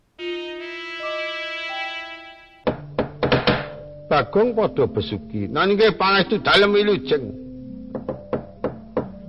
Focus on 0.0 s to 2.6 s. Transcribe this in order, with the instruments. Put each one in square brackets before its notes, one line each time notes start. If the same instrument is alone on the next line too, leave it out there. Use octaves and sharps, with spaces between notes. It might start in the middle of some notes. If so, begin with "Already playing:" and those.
[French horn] D#4 [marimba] F4
[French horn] E4
[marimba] D#5 D6
G5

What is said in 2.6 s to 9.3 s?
Bagong padha besuki. Nang nggih pangestu dalem wilujeng.